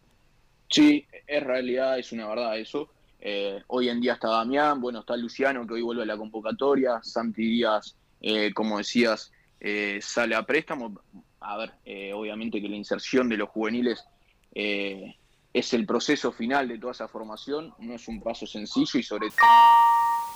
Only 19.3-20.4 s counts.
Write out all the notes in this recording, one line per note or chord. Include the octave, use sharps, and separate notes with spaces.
A#5 D6 A#6